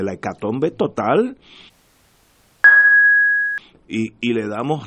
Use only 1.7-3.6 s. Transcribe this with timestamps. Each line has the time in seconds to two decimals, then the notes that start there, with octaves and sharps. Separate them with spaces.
2.64 G#6